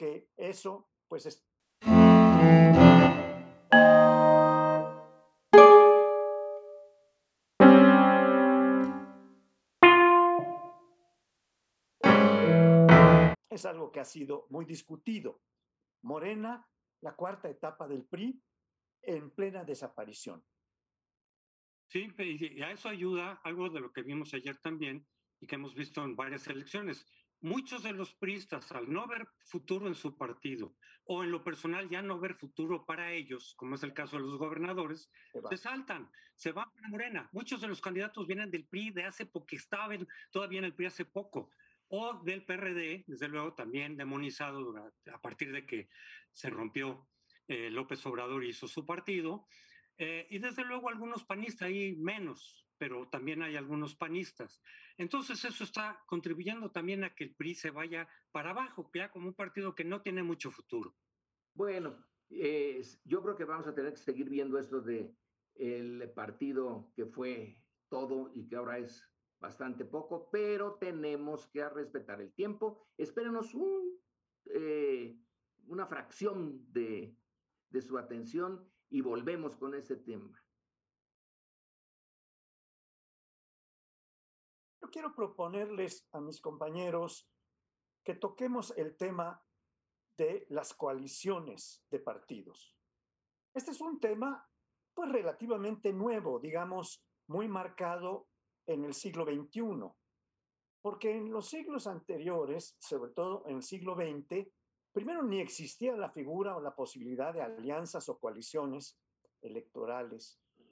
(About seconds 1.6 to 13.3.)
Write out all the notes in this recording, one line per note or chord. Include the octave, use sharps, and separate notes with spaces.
F2 A3
E3
F2 C3 D4
D#3 A#3 D#4 C5 D#5
G#4 D5
G3 C4 C#4
F4
G#2 G3 C#4 A#4
E3
A#1 D#2 D3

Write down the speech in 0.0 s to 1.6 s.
que eso pues es,